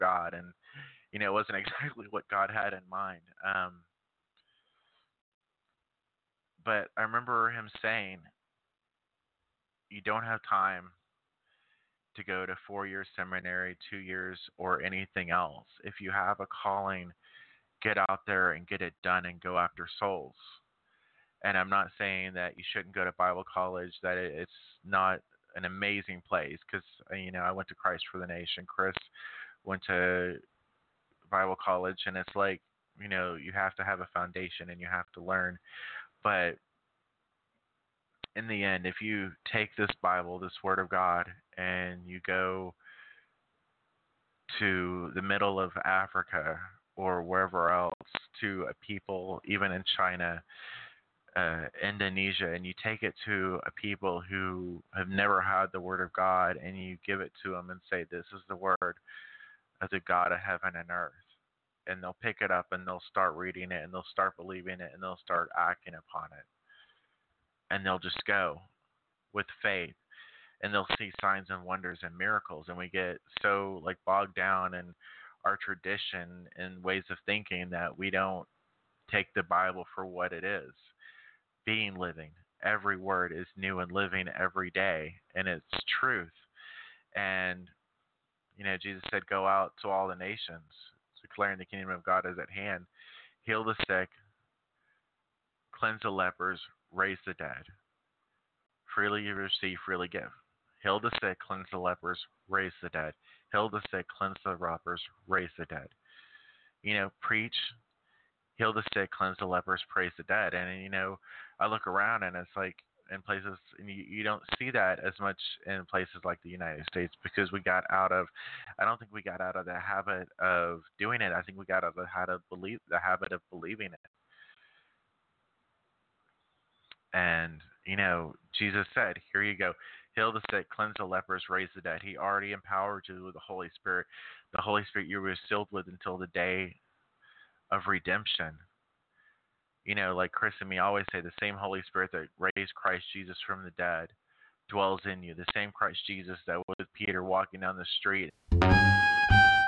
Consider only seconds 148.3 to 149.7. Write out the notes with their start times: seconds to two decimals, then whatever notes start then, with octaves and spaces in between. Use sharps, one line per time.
148.52 F2
148.61 F#2
148.71 G2 G#5
149.30 G#2 G5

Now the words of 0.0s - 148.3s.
God, and you know, it wasn't exactly what God had in mind. Um, but I remember him saying, you don't have time to go to four year seminary, two years, or anything else. If you have a calling, get out there and get it done and go after souls. And I'm not saying that you shouldn't go to Bible college, that it's not an amazing place, because, uh, you know, I went to Christ for the Nation. Chris went to Bible college, and it's like, you know, you have to have a foundation and you have to learn. But in the end, if you take this Bible, this Word of God, and you go to the middle of Africa or wherever else, to a people, even in China, uh, Indonesia, and you take it to a people who have never had the Word of God, and you give it to them and say, This is the Word of the God of heaven and earth. And they'll pick it up and they'll start reading it and they'll start believing it and they'll start acting upon it. And they'll just go with faith and they'll see signs and wonders and miracles and we get so like bogged down in our tradition and ways of thinking that we don't take the bible for what it is. Being living. Every word is new and living every day and it's truth. And you know jesus said go out to all the nations declaring the kingdom of god is at hand heal the sick cleanse the lepers raise the dead freely you receive freely give Heal the sick, cleanse the lepers, raise the dead. Heal the sick, cleanse the robbers, raise the dead. You know, preach, heal the sick, cleanse the lepers, praise the dead. And you know, I look around and it's like in places, and you, you don't see that as much in places like the United States because we got out of. I don't think we got out of the habit of doing it. I think we got out of the habit of believe the habit of believing it. And you know, Jesus said, "Here you go heal the sick, cleanse the lepers, raise the dead. He already empowered you with the Holy Spirit. The Holy Spirit you were sealed with until the day of redemption. You know, like Chris and me always say, the same Holy Spirit that raised Christ Jesus from the dead dwells in you. The same Christ Jesus that was with Peter walking down the street